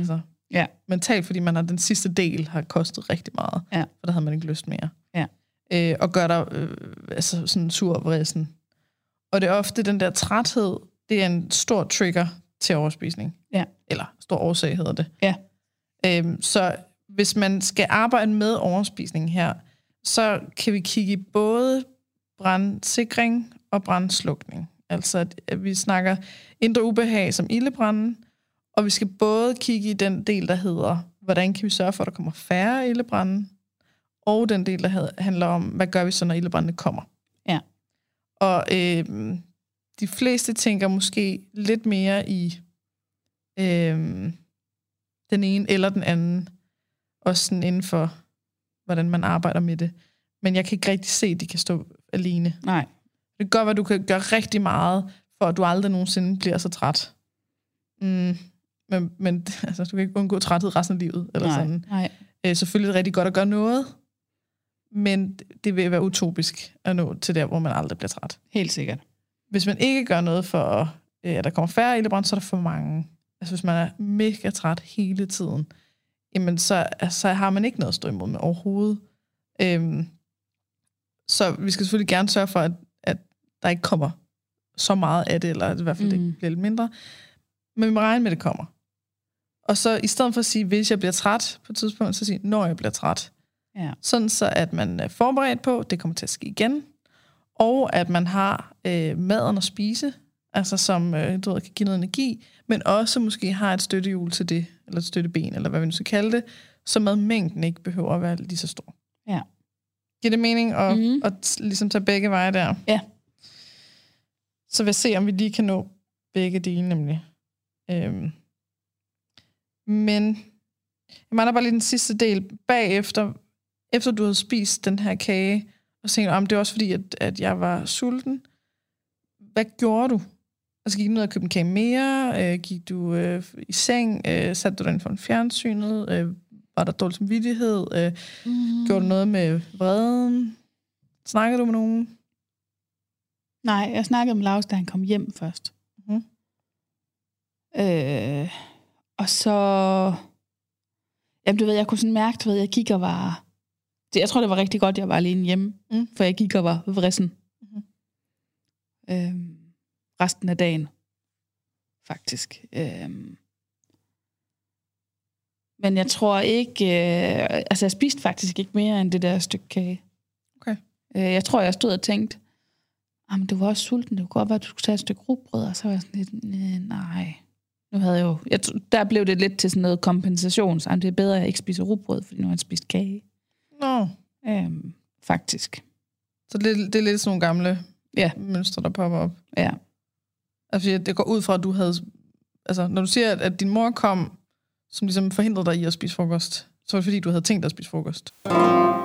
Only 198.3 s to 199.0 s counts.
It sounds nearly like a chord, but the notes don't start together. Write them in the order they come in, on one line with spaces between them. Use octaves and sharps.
G3 F3 E4 F4 C4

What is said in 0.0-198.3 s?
Altså, Ja. mentalt, fordi man har den sidste del har kostet rigtig meget, Ja. for der havde man ikke lyst mere. Ja. Øh, og gør dig øh, altså sådan sur og vreden. Og det er ofte den der træthed, det er en stor trigger til overspisning. Ja. Eller stor årsag hedder det. Ja. Øhm, så hvis man skal arbejde med overspisning her, så kan vi kigge i både brandsikring og brandslukning. Altså at at vi snakker indre ubehag som ildebranden, og vi skal både kigge i den del, der hedder, hvordan kan vi sørge for, at der kommer færre ildebrænde, og den del, der handler om, hvad gør vi så, når ildebrændene kommer. Ja. Og øh, de fleste tænker måske lidt mere i øh, den ene eller den anden, også sådan inden for, hvordan man arbejder med det. Men jeg kan ikke rigtig se, at de kan stå alene. Nej. Det være, at du kan gøre rigtig meget, for at du aldrig nogensinde bliver så træt. Mm, men men altså, du kan ikke undgå træthed resten af livet. Eller Nej. sådan. Nej. Øh, selvfølgelig er det rigtig godt at gøre noget, men det vil være utopisk at nå til der, hvor man aldrig bliver træt. Helt sikkert. Hvis man ikke gør noget for, øh, at der kommer færre ildebrand, så er der for mange. Altså hvis man er mega træt hele tiden, jamen så, så har man ikke noget at stå imod med overhovedet. Øhm, så vi skal selvfølgelig gerne sørge for, at, at der ikke kommer så meget af det, eller at i hvert fald. Mm. det bliver lidt mindre. Men vi må regne med, at det kommer. Og så i stedet for at sige, hvis jeg bliver træt på et tidspunkt, så sige, når jeg bliver træt. Ja. Sådan så, at man er forberedt på, at det kommer til at ske igen. Og at man har øh, maden at spise, altså som øh, du ved, kan give noget energi, men også måske har et støttehjul til det, eller et støtteben, eller hvad vi nu skal kalde det, så madmængden ikke behøver at være lige så stor. Ja. Giver det mening at, mm. at, at ligesom tage begge veje der? Ja. Så vil jeg se, om vi lige kan nå begge dele, nemlig. Øhm. Men jeg mangler bare lige den sidste del bagefter, efter du havde spist den her kage, og tænkte "Jamen, det er også fordi, at, at jeg var sulten. Hvad gjorde du? Altså gik du ned og købte en kage mere? Øh, gik du øh, i seng? Øh, satte du dig ind for en fjernsynet? Øh, var der dårlig samvittighed? Øh, Mm. Gjorde du noget med vreden? Snakkede du med nogen? Nej, jeg snakkede med Lars, da han kom hjem først. Mhm. Øh, og så... Jamen, du ved, jeg kunne sådan mærke, du ved, jeg gik og var... Det, jeg tror, det var rigtig godt, jeg var alene hjemme. Mm. For jeg gik og var vrissen. Mhm. Øh, resten af dagen. Faktisk. Øh, men jeg tror ikke... Øh, altså, jeg spiste faktisk ikke mere end det der stykke kage. Okay. Øh, jeg tror, jeg stod og tænkte, jamen, du var også sulten. Det kunne godt være, at du skulle tage et stykke rugbrød. Og så var jeg sådan lidt, "Næh, nej. Nu havde jeg jo... Jeg, der blev det lidt til sådan noget kompensation. Så det er bedre, at jeg ikke spiser rugbrød, fordi nu har jeg spist kage. Nå, Øhm, faktisk. så det, det er lidt sådan nogle gamle Ja. mønstre, der popper op. Ja. Altså, det går ud fra, at du havde... Altså, når du siger, at, at din mor kom, som ligesom forhindrede dig i at spise frokost, så var det fordi, du havde tænkt dig at spise frokost.